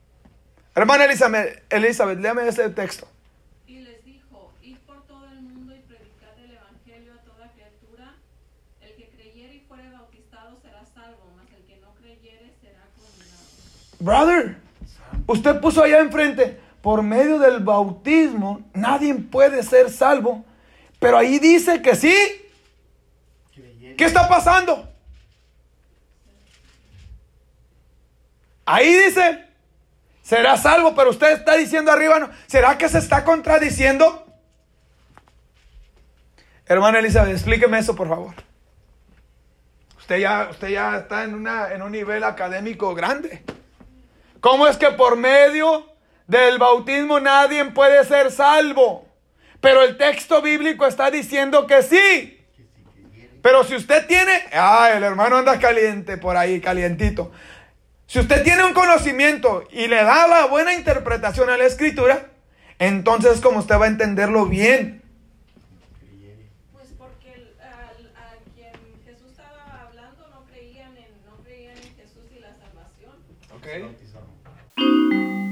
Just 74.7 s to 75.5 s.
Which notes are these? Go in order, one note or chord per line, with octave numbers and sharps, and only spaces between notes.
B3 C#4 D#4 F#4 C5 D#6
G3